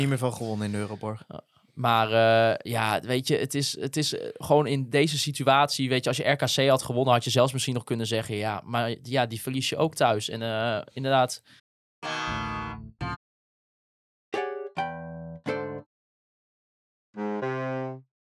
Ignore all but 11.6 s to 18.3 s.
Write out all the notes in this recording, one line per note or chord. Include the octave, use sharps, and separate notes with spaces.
B2 D#3 A#3
A1 D2 A2
C#2 A2 C3 F3
G4 G#4 C#5 D5 F#5
E2 G5 B5
D2 G#2 D4 A4 C5 D5
G#2
C3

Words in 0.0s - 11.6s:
niet meer van gewonnen in de Euroborg. Maar eh, ja, weet je, het is, het is eh, gewoon in deze situatie, weet je, als je RKC had gewonnen, had je zelfs misschien nog kunnen zeggen, ja, maar ja, die verlies je ook thuis. En eh, inderdaad,